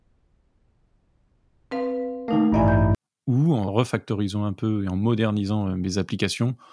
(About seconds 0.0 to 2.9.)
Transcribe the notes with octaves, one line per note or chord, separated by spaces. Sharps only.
C4 B4 F5
D#3 A3 A#3 D#4
A1 G2 D#4 E4 D5 G#5
G6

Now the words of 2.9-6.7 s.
ou en refactorisant un peu et en modernisant euh, mes applications,